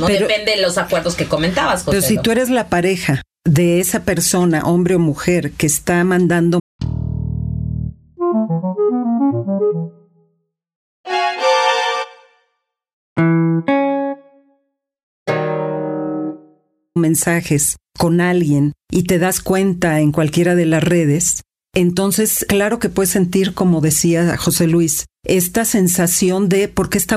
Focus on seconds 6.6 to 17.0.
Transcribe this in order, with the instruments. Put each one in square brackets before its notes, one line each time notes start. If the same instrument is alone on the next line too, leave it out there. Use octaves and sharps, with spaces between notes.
[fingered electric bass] D#1
[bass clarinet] F4
A3
E3
F#3
G#4
B3
A#3
C#4
A#2
G3
G#4
E3
[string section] F#4 F5 G#5
A#4 C5 F#5 A5 D6 G6
[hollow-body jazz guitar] E3
C#4
[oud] D#3 F#3 G3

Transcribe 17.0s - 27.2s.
mensajes con alguien y te das cuenta en cualquiera de las redes, entonces claro que puedes sentir, como decía José Luis, esta sensación de por qué está